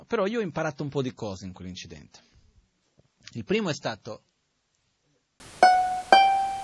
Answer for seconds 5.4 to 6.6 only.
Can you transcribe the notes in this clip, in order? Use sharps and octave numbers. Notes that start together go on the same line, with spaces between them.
F#5
G5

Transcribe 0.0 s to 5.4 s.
però io ho imparato un po' di cose in quell'incidente. Il primo è stato